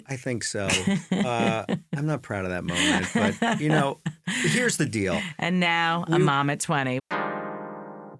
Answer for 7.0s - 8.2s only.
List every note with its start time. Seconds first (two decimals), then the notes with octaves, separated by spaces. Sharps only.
7.11 D#3 F3 G3 G#3 D4 D#4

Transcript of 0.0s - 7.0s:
I think so. Uh, I'm not proud of that moment, but you know, here's the deal. And now a mom at 20.